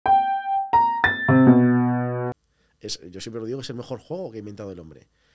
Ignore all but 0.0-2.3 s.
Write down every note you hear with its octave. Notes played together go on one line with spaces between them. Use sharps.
G5
A#5
A6
C3
B2